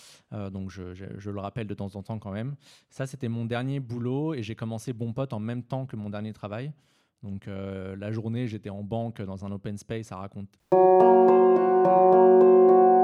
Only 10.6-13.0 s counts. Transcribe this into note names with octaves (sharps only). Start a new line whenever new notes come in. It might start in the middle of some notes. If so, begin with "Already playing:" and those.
F#3
A#3
C5
F#4
F#3
A#3
C5
F#4